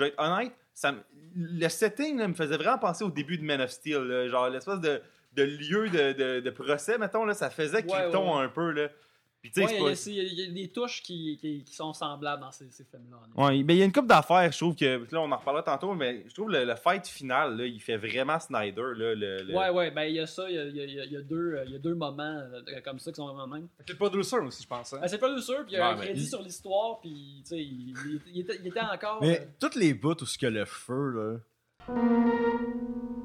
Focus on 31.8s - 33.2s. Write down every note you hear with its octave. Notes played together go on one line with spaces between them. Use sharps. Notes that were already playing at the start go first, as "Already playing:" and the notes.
B3
A#3
B3
A#4
A#3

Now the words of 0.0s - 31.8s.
vais être honnête, ça, me- le setting là, me faisait vraiment penser au début de Man of Steel, là, genre l'espèce de, de lieu de, de, de procès, mettons, là, ça faisait Ouais, Krypton ouais, ouais. un peu, là. Puis tu sais, Ouais, c'est il y, a- pas- y a des touches qui, qui, qui sont semblables dans ces, ces films-là. Ouais, mais il y a une coupe d'affaires, je trouve que, là, on en reparlera tantôt, mais je trouve le, le fight final, là, il fait vraiment Snyder, là, le... le- Ouais, ouais, ben il y a ça, il y a, il y a- il y a- il y a deux, euh, il y a deux moments euh, comme ça qui sont vraiment même. C'est pas douceur aussi, je pense. hein. Ben, c'est pas sûr, puis il y a Ouais, un crédit il- sur l'histoire, puis tu sais, il, il- il était, il était encore Mais euh, toutes les bouts où ce que le feu, là,